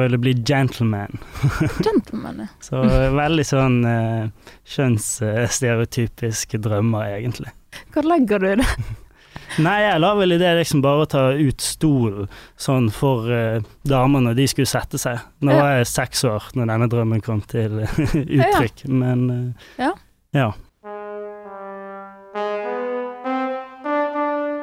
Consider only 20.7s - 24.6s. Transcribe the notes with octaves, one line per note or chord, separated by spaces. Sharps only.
G#3
G3
G#3
B3
C4
D4
D4